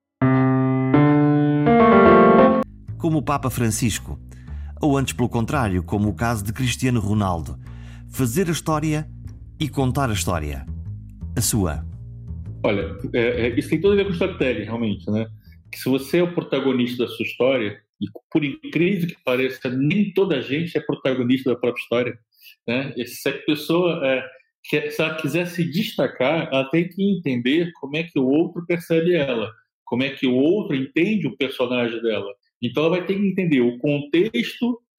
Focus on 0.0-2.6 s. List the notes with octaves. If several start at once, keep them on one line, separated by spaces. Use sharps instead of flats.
C3
D3
A#3
A3
G3
F3 A3
A3 C4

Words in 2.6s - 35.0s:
Como o Papa Francisco. Ou antes pelo contrário, como o caso de Cristiano Ronaldo. Fazer a história e contar a história. A sua. Olha, é, é, isso tem tudo a ver com storytelling, realmente, né? Que se você é o protagonista da sua história, e por incrível que pareça, nem toda a gente é protagonista da própria história. Né? Se a pessoa, é, que, se ela quiser se destacar, ela tem que entender como é que o outro percebe ela, como é que o outro entende o personagem dela. Então ela vai ter que entender o contexto